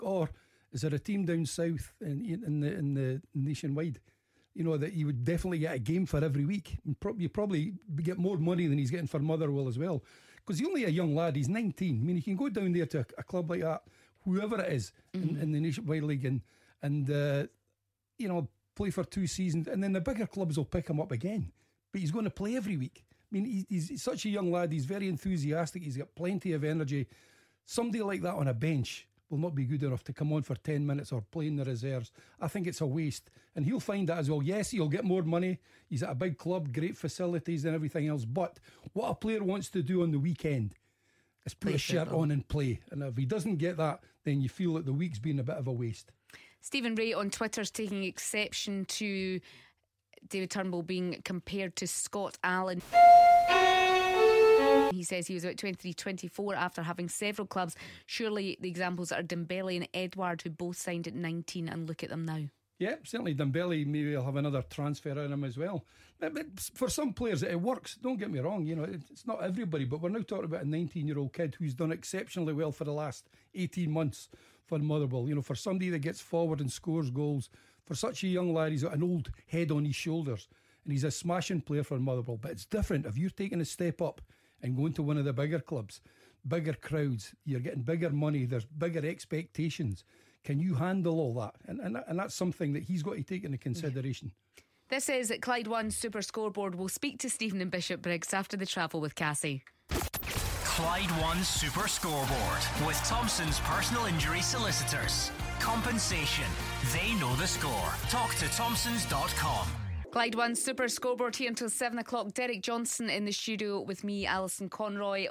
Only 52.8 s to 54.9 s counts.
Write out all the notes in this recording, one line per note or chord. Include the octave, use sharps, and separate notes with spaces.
F5
F#4
A4
C#4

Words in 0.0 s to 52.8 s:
Or is there a team down south in, in the in the nationwide? You know that he would definitely get a game for every week. And prob- You probably get more money than he's getting for Motherwell as well, because he's only a young lad. He's 19. I mean, he can go down there to a, a club like that, whoever it is in, in the nationwide league, and and uh, you know play for two seasons, and then the bigger clubs will pick him up again. But he's going to play every week. I mean, he's, he's such a young lad. He's very enthusiastic. He's got plenty of energy. Somebody like that on a bench will not be good enough to come on for 10 minutes or play in the reserves. I think it's a waste. And he'll find that as well. Yes, he'll get more money. He's at a big club, great facilities and everything else. But what a player wants to do on the weekend is put Play a shirt on and play. And if he doesn't get that, then you feel that the week's been a bit of a waste. Stephen Ray on Twitter's taking exception to David Turnbull being compared to Scott Allan.